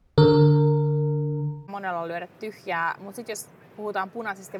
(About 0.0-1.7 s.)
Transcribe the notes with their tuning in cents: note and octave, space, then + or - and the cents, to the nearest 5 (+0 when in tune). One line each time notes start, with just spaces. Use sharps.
D3 +0 A#4 -20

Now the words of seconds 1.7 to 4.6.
monella lyödä tyhjää, mutta sitten jos puhutaan punaisista